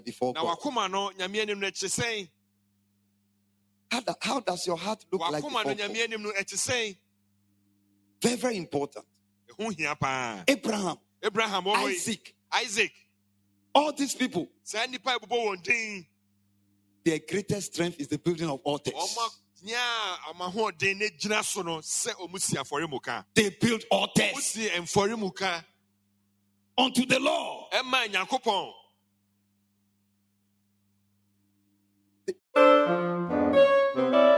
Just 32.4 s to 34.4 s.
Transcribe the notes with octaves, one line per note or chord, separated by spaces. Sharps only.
D4 A4 C5
F3
F2 G#2 B3 D4
C#5
C3 B3 C4
C#4 E4 D5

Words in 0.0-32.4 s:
before God? wakoma no nyame anim no ɛkye sɛn? How, do- how does your heart look like before God? anim no ɛkye Very, very important. ɛho hia paa. Abraham, abraham Isaac, isaac. All these people, saa nnipa a ɛbobɔ wɔn din their greatest strength is the building of altars. ɔma nya a ɔma hoɔden ne gyina so no sɛ ɔmo si afɔremuka. They build altars unto the Lord. nyankopɔn. The